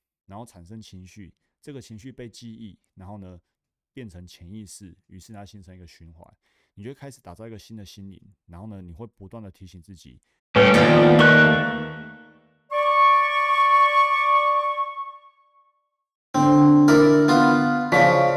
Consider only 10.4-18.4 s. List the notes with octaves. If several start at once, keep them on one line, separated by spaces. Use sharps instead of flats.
A2 G3 A3 C#4 B4
D#2 F3 A3 B3 F4 D5 G5
A3 A#4 C#6 F#6
D5 C#6
D3 C4
E4 A#4 D5
B3 F4
C#3 F3 D5 C#6 B6